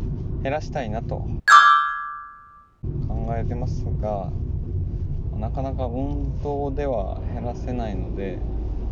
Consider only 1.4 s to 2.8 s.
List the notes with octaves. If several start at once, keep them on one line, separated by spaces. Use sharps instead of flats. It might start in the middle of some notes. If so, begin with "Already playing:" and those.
D6 E6 F6 G6 G#6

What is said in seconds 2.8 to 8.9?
考えてますがなかなか運動では減らせないので